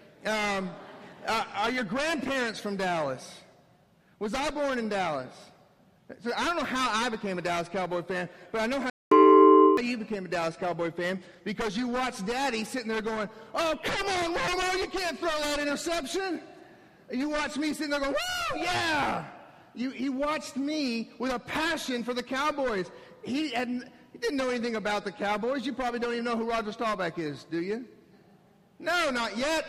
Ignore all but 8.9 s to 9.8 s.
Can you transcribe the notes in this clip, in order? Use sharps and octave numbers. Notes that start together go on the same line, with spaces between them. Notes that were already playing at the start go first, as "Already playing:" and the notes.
D#4 G4 A4 C6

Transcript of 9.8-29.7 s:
you became a Dallas Cowboy fan because you watched Daddy sitting there going, "Oh, come on, Romo, you can't throw that interception." You watched me sitting there going, woo, yeah. You, he watched me with a passion for the Cowboys. He, had, he didn't know anything about the Cowboys. You probably don't even know who Roger Staubach is, do you? No, not yet.